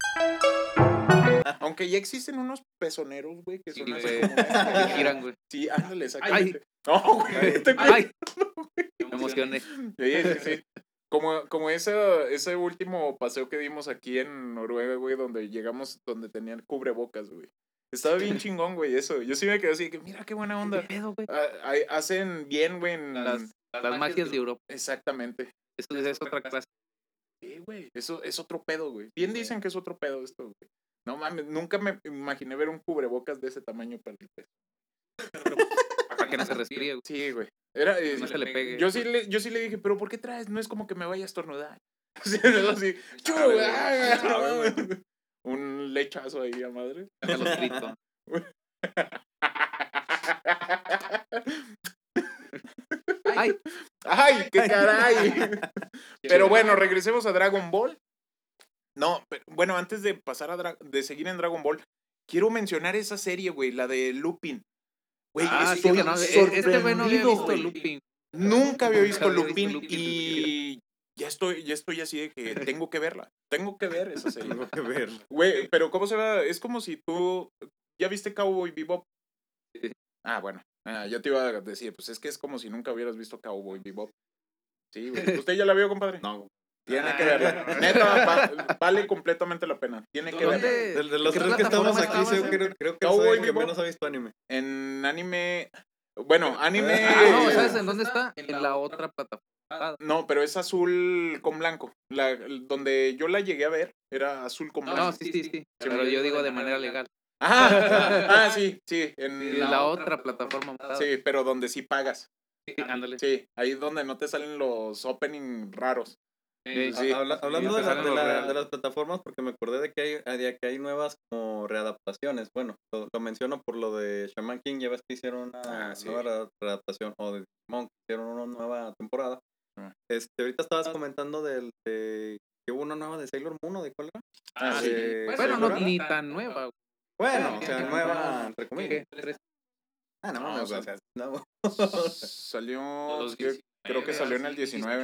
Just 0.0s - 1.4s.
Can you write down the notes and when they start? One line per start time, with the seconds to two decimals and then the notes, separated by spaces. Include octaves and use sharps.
0.01 G#5 G6
0.16 E4 E5
0.41 C#5 D6 E6
0.76 G#2 C3 E3 A3 E4 F4
1.08 D#3 F3 F#4 F#5 F#6 D#7
1.23 B3 F#4 B4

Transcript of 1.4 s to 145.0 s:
Aunque ya existen unos pezoneros, güey, que Sí, son así como giran, güey. Sí, ándale, exactamente. No, güey. te- ¡Ay! Me emocioné. Sí, sí, sí. Como, como ese, ese último paseo que dimos aquí en Noruega, güey, donde llegamos, donde tenían cubrebocas, güey. Estaba bien chingón, güey, eso. Yo sí me quedé así, que mira qué buena ¿Qué onda. pedo, güey? Ah, hacen bien, güey. en- Las, las magias de Europa. Exactamente. Eso es otra clase. Sí, güey. Eso es otro pedo, güey. Bien dicen que es otro pedo esto, güey. No mames, nunca me imaginé ver un cubrebocas de ese tamaño para el peso. Para que no se respire, güey. Sí, güey. Era, eh, No se le pegue. Yo sí le, yo sí le dije, pero ¿por qué traes? No es como que me vaya a estornudar. Así, así, chu, ah, un lechazo ahí a madre. ¡Ay! ¡Ay, qué caray! Pero bueno, regresemos a Dragon Ball. No, pero, bueno, antes de pasar a Dra- de seguir en Dragon Ball, quiero mencionar esa serie, güey, la de Lupin. Güey, Ah, estoy no, este güey no había visto. Looping. Nunca había Nunca visto había visto Lupin Lupin, y ya estoy, ya estoy así de que tengo que verla. Tengo que ver esa serie. Tengo que ver. Güey, pero ¿cómo se va? Es como si tú. ¿Ya viste Cowboy Bebop? Ah, bueno. Ah, yo te iba a decir, pues es que es como si nunca hubieras visto Cowboy Bebop. Sí, güey. ¿Usted ya la vio, compadre? No. Tiene que verla. Neta, va- vale completamente la pena. Tiene que verla. ¿Dónde? De, de los ¿Qué tres que estamos aquí, estabas, creo, creo que Cowboy soy el que Bebop. menos ha visto anime. En anime. Bueno, anime. Ah, no, ¿sabes en dónde está? En la otra plataforma. No, pero es azul con blanco. La, donde yo la llegué a ver era azul con blanco. No, sí, sí, sí. Pero yo digo de manera legal. Ah, sí, sí. En la otra plataforma. Sí, pero donde sí pagas. Sí, ándale. Sí, ahí donde no te salen los opening raros. Sí, Sí. Habla- hablando Sí, de, la- de la- de las plataformas, porque me acordé de que hay, de que hay nuevas como readaptaciones. Bueno, lo, lo menciono por lo de Shaman King, ya ves que hicieron una Ah, sí. nueva re- readaptación, o de Monk, hicieron una nueva temporada. Ah. Este, ahorita estabas comentando del, de que hubo una nueva de Sailor Moon, ¿o ¿de cuál era? Ah, Ah, sí. de- Bueno, no ni tan nueva. Güey. Bueno, o sea, nueva, entre comillas. Ah, no, No, o sea, no. Salió. Creo- creo que salió en el 19.